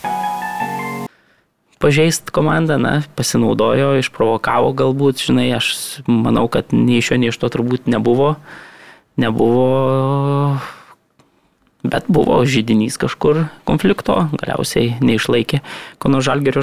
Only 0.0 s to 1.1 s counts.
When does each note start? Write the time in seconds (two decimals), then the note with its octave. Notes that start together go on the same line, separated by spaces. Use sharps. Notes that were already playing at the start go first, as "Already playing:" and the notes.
0.04 F#3 B3 E4 G#5
0.23 G#5
0.42 A5
0.60 C#3 F#3 A#3 A5
0.79 C6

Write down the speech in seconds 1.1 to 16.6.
pažeist komandą, na, pasinaudojo, išprovokavo galbūt, žinai, aš manau, kad nei iš jo, nei iš to turbūt nebuvo, nebuvo Bet buvo žydinys kažkur konflikto, galiausiai neišlaikė Kono Žalgerio